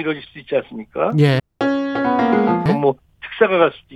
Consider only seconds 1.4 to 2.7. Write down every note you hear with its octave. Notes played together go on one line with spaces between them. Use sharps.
C#4
C#4
B3
A#3
G#3
F3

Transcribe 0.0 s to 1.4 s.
이루어질 수도 있지 않습니까? 예.